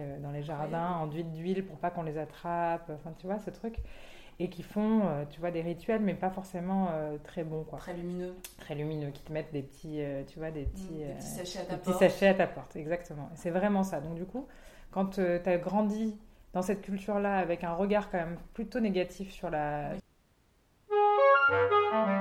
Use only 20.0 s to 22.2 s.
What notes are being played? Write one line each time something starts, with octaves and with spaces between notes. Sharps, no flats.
G#4
C#5
F6
G2
G#4
A3
G3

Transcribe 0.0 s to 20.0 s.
dans les jardins, enduites d'huile pour pas qu'on les attrape. Enfin, tu vois, ce truc. Et qui font, euh, tu vois, des rituels, mais pas forcément euh, très bons, quoi. Très lumineux. Très lumineux, qui te mettent des petits, euh, tu vois, des petits... Des petits sachets à ta des petits porte. sachets à ta porte, exactement. C'est vraiment ça. Donc du coup, quand tu as grandi dans cette culture-là avec un regard quand même plutôt négatif sur la, Oui.